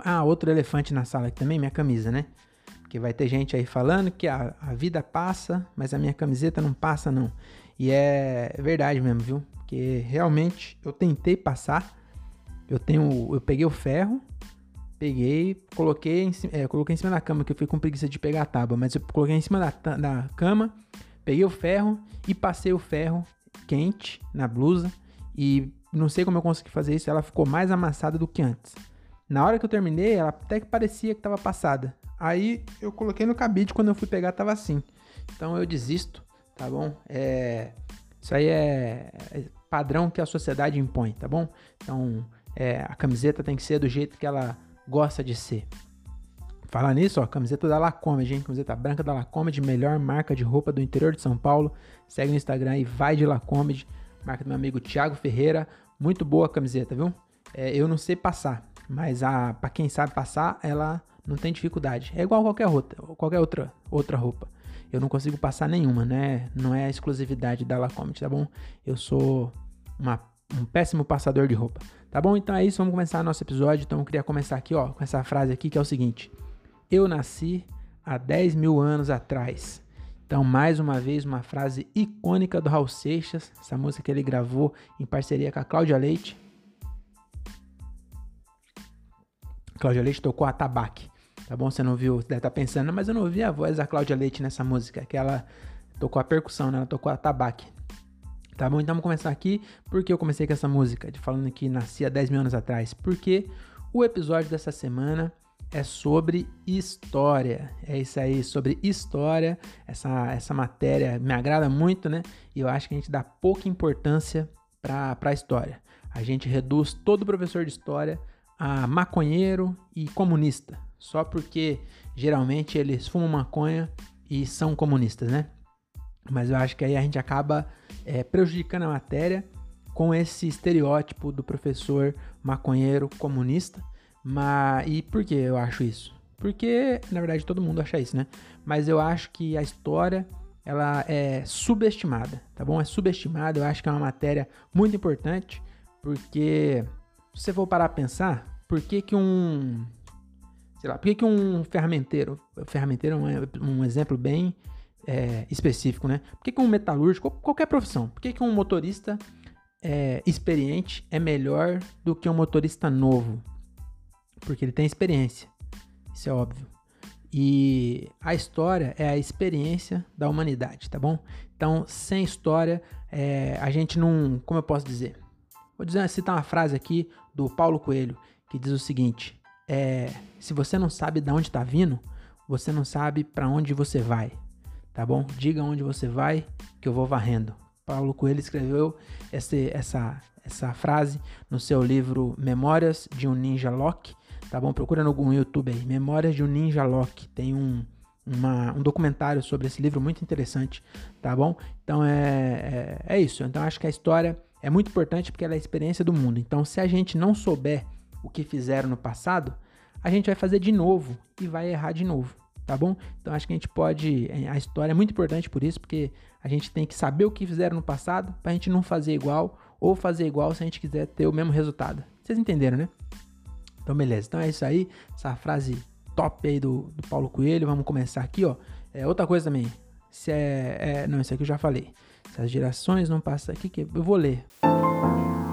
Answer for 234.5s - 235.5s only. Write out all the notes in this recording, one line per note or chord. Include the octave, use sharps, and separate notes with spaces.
G2 E3 A3 C4 A5
C6
F2 E3 A#3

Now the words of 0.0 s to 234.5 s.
Ah, outro elefante na sala aqui também, minha camisa, né? Porque vai ter gente aí falando que a, a vida passa, mas a minha camiseta não passa, não. E é verdade mesmo, viu? Porque realmente eu tentei passar, eu tenho. Eu peguei o ferro, peguei, coloquei em, é, coloquei em cima da cama, que eu fui com preguiça de pegar a tábua, mas eu coloquei em cima da, da cama, peguei o ferro e passei o ferro quente na blusa. E não sei como eu consegui fazer isso, ela ficou mais amassada do que antes. Na hora que eu terminei, ela até que parecia que estava passada. Aí eu coloquei no cabide, quando eu fui pegar tava assim. Então eu desisto, tá bom? É, isso aí é, é padrão que a sociedade impõe, tá bom? Então é, a camiseta tem que ser do jeito que ela gosta de ser. Falar nisso, ó, camiseta da Lacomedy, hein? Camiseta branca da Lacomedy, melhor marca de roupa do interior de São Paulo. Segue no Instagram e vai de Lacomedy, marca do meu amigo Thiago Ferreira. Muito boa a camiseta, viu? É, eu não sei passar, mas a para quem sabe passar, ela não tem dificuldade. É igual qualquer outra, qualquer outra, outra roupa. Eu não consigo passar nenhuma, né? Não é exclusividade da Lacomedy, tá bom? Eu sou uma um péssimo passador de roupa. Tá bom? Então é isso, vamos começar nosso episódio. Então eu queria começar aqui, ó, com essa frase aqui que é o seguinte: Eu nasci há 10 mil anos atrás. Então, mais uma vez, uma frase icônica do Raul Seixas, essa música que ele gravou em parceria com a Cláudia Leite. Cláudia Leite tocou a tabaque. Tá bom? Você não viu, deve estar tá pensando, mas eu não ouvi a voz da Cláudia Leite nessa música, que ela tocou a percussão, né? Ela tocou a tabaque. Tá bom? Então vamos começar aqui. Porque eu comecei com essa música, de falando que nasci há 10 mil anos atrás? Porque o episódio dessa semana é sobre história. É isso aí, sobre história. Essa, essa matéria me agrada muito, né? E eu acho que a gente dá pouca importância para a história. A gente reduz todo professor de história a maconheiro e comunista. Só porque geralmente eles fumam maconha e são comunistas, né? Mas eu acho que aí a gente acaba é, prejudicando a matéria com esse estereótipo do professor maconheiro comunista. Mas, e por que eu acho isso? Porque, na verdade, todo mundo acha isso, né? Mas eu acho que a história ela é subestimada, tá bom? É subestimada, eu acho que é uma matéria muito importante, porque se você for parar a pensar, por que que um, sei lá, por que que um ferramenteiro, ferramenteiro é um, um exemplo bem é, específico, né? Por que, que um metalúrgico, qualquer profissão, por que, que um motorista é, experiente é melhor do que um motorista novo? Porque ele tem experiência, isso é óbvio. E a história é a experiência da humanidade, tá bom? Então, sem história, é, a gente não. Como eu posso dizer? Vou dizer, citar uma frase aqui do Paulo Coelho, que diz o seguinte: é, se você não sabe de onde está vindo, você não sabe para onde você vai tá bom? Diga onde você vai, que eu vou varrendo. Paulo Coelho escreveu esse, essa, essa frase no seu livro Memórias de um Ninja Loki, tá bom? Procura no YouTube aí, Memórias de um Ninja Loki. Tem um, uma, um documentário sobre esse livro muito interessante, tá bom? Então é, é, é isso. Então acho que a história é muito importante porque ela é a experiência do mundo. Então se a gente não souber o que fizeram no passado, a gente vai fazer de novo e vai errar de novo, tá bom? Então acho que a gente pode. É, a história é muito importante por isso, porque a gente tem que saber o que fizeram no passado pra gente não fazer igual ou fazer igual se a gente quiser ter o mesmo resultado. Vocês entenderam, né? Então, beleza. Então é isso aí. Essa frase top aí do, do Paulo Coelho. Vamos começar aqui, ó. É, outra coisa também. Se é, é, Não, isso aqui eu já falei. Se as gerações não passam aqui, que eu vou ler.